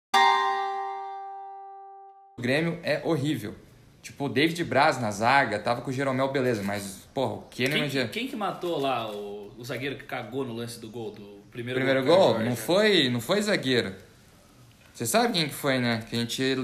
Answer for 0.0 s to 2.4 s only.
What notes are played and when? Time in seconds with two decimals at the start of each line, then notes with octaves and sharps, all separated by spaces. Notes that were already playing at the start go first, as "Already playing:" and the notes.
0.14 G4 G#5 A#5 C6